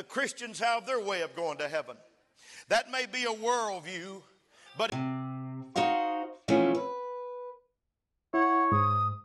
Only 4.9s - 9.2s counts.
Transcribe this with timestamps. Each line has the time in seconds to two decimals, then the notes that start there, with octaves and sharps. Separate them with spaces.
4.92 C3
5.76 D#4 F#4 C5 D#5 F5
6.48 B2 E3 F3 A3 C#4
6.75 B4
8.34 E4 C#5 F#5
8.72 G#2 D#6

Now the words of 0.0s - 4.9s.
the Christians have their way of going to heaven. That may be a worldview, but